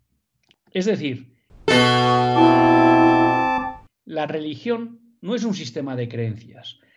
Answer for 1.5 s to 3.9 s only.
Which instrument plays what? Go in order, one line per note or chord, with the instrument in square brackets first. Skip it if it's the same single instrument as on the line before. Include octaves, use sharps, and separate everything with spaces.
[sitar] B2 A4
[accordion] C4 A5 D6 [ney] E4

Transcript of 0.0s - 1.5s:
Es decir,